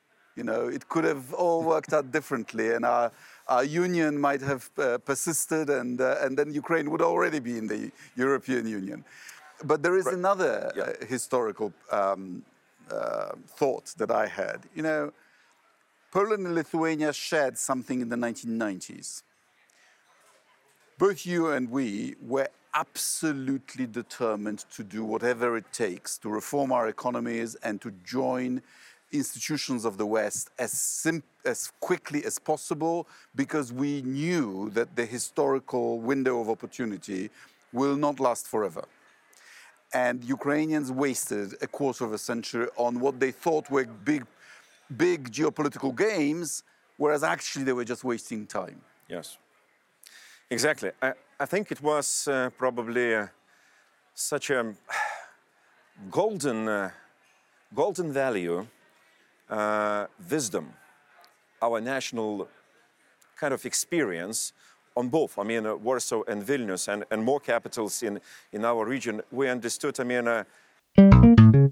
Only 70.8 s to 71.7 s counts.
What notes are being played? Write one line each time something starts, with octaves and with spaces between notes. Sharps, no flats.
G3
B1
A#3
A2
C#3